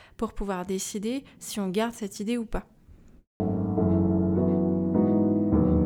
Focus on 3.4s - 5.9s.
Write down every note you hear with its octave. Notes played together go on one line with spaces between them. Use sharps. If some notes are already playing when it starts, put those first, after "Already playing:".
Already playing: G#1 F#2 D#3 A3
F#1 F#2 E3 A3
F#2 E3 B3 F#4
G#2 E3 B3 D#4 F#4
E1 D#2 D#3 F#3 B3